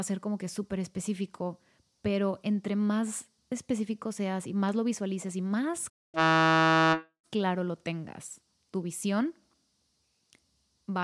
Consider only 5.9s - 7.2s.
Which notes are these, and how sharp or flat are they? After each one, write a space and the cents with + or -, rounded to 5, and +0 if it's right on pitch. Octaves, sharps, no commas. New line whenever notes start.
E3 -40